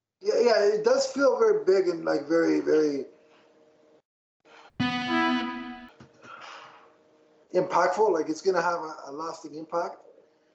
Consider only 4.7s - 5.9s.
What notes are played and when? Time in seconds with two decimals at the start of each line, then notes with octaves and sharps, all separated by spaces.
4.80 B3
5.09 E4